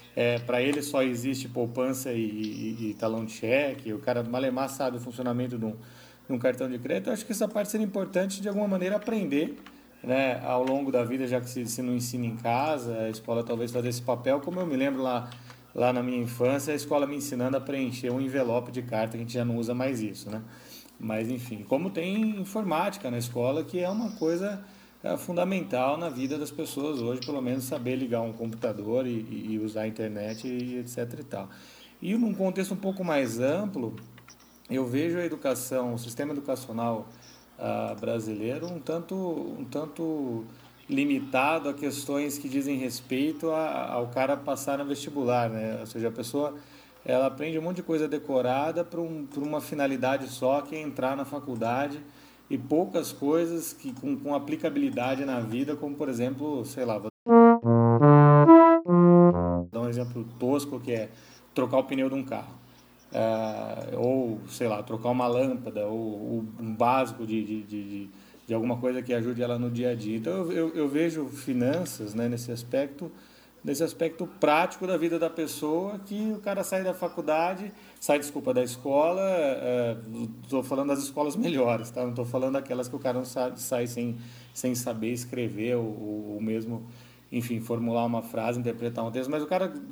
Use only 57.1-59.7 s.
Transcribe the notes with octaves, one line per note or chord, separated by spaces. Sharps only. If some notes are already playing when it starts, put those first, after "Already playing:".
A#3
A#2
D3
E4
F3
F2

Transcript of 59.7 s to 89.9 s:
dar um exemplo tosco que é trocar o pneu de um carro. Uh, ou, sei lá, trocar uma lâmpada, ou, ou um básico de, de, de de alguma coisa que ajude ela no dia a dia. Então eu, eu, eu, vejo finanças né, nesse aspecto nesse aspecto prático da vida da pessoa que o cara sai da faculdade, sai, desculpa, da escola, estou é, falando das escolas melhores, tá? não estou falando daquelas que o cara não sabe, sai sem, sem saber escrever ou, ou mesmo, enfim, formular uma frase, interpretar um texto, mas o cara